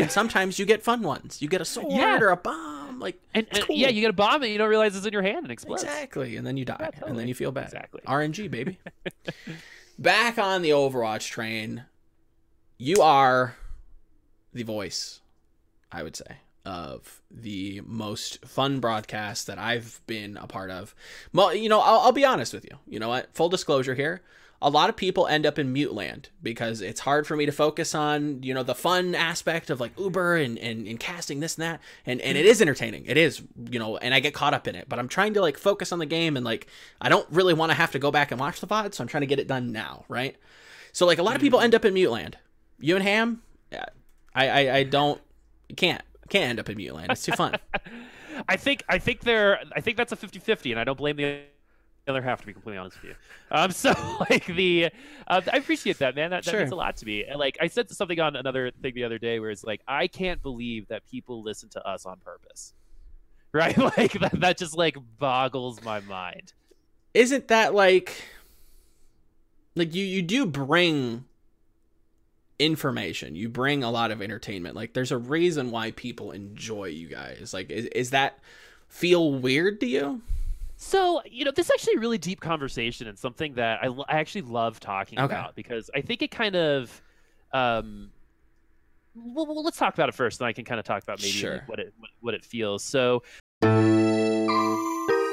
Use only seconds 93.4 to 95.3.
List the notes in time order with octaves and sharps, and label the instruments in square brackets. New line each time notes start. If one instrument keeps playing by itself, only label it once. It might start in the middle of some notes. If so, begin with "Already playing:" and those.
[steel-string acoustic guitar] A2 [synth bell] E4 A4
[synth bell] B5 C6 D6
G4 A#4 D#6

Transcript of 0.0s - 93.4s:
and sometimes you get fun ones. You get a sword Yeah. or a bomb, like and, and cool. yeah you get a bomb and you don't realize it's in your hand and explodes exactly, and then you die, Yeah, and then you feel bad. Exactly. RNG, baby. Back on the Overwatch train, you are the voice, I would say, of the most fun broadcast that I've been a part of. Well, you know, I'll, I'll be honest with you. You know what? Full disclosure here. A lot of people end up in mute land because it's hard for me to focus on, you know, the fun aspect of like Uber and, and, and casting this and that. And, and it is entertaining. It is, you know, and I get caught up in it. But I'm trying to like focus on the game and like I don't really want to have to go back and watch the VOD, so I'm trying to get it done now, right? So like a lot of people end up in mute land. You and Ham, I, I, I don't can't can't end up in mute land. It's too fun. I think I think they're I think that's a 50-50 and I don't blame the other half to be completely honest with you. Um so like the uh, I appreciate that man that, that Sure. means a lot to me. And like I said something on another thing the other day where it's like I can't believe that people listen to us on purpose. Right? Like that that just like boggles my mind. Isn't that like like you you do bring information. You bring a lot of entertainment. Like there's a reason why people enjoy you guys. Like is, is that feel weird to you? So, you know, this is actually a really deep conversation and something that I, I actually love talking Okay. about because I think it kind of. Um, well, well, let's talk about it first, and I can kind of talk about maybe Sure. like, what it what, it feels. So,